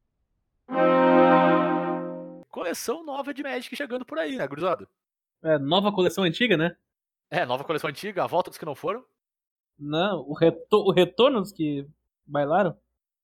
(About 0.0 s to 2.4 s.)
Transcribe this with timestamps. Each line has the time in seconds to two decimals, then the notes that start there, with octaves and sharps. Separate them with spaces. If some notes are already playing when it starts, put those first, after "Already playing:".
0.75 F3 C4 D#4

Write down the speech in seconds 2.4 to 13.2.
Coleção nova de Magic chegando por aí, né, gurizada? É, nova coleção antiga, né? É, nova coleção antiga, a volta dos que não foram. Não, o, reto o retorno dos que bailaram.